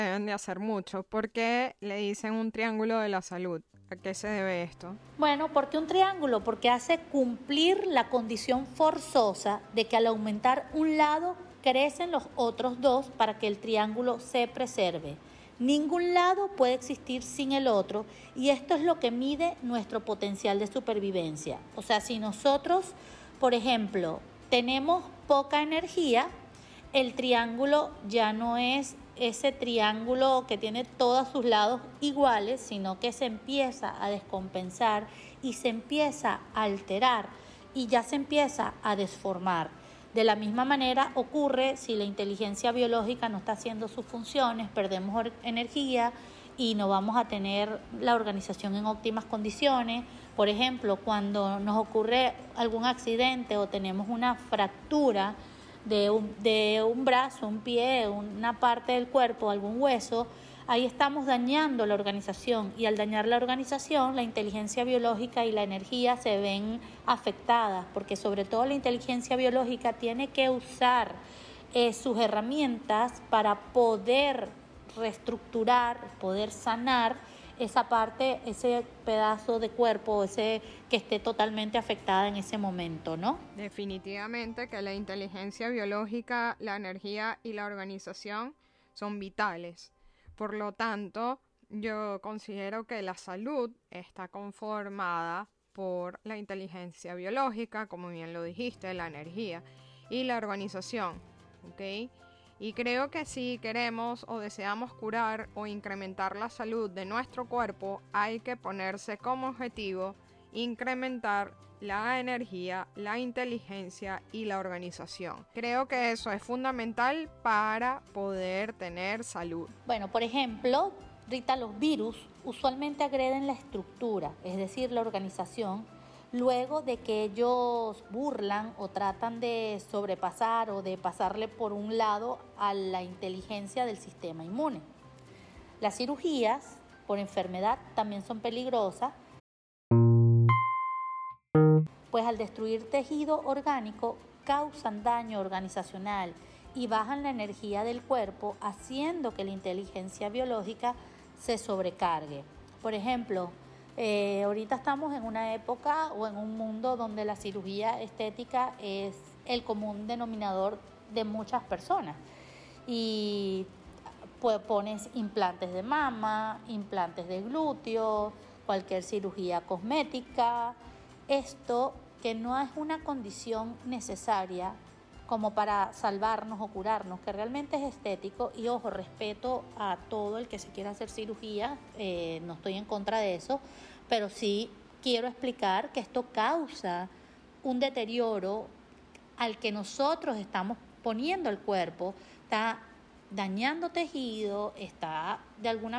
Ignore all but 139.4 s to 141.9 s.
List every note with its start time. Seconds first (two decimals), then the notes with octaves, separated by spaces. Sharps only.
139.91 A#2
140.49 C6
141.55 D#3